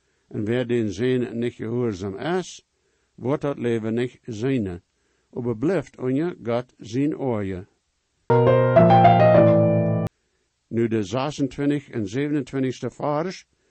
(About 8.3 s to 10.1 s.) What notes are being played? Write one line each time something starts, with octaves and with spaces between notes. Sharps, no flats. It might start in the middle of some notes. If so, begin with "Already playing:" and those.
Already playing: B2 A#4
C5
A#2 F3 E5
G5
F5
D#5
A2 E3 D5